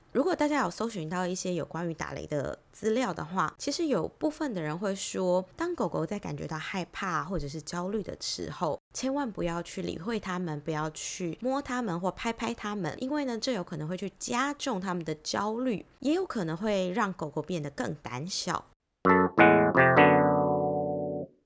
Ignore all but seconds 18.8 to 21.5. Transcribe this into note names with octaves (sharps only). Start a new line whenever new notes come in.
F#2 A4
E2 A2 G#3 F#5
F2 C3 G4
F#2 D3 B3 D4